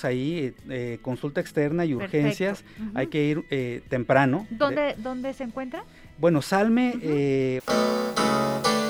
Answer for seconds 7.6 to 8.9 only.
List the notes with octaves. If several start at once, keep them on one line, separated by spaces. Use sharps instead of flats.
B1 B2 A3
C#2 C#3 F#3 A3 E4
D3 A3 D4 G4 B4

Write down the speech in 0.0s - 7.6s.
ahí eh, consulta externa y urgencias. Hay que ir eh, temprano. Dónde dónde se encuentra bueno Salme